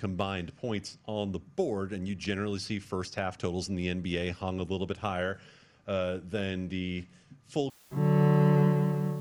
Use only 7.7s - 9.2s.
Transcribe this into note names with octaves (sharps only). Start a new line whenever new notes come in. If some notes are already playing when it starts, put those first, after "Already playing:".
D3 F#3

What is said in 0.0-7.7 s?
combined points on the board. And you generally see first half totals in the NBA hung a little bit higher uh, than the full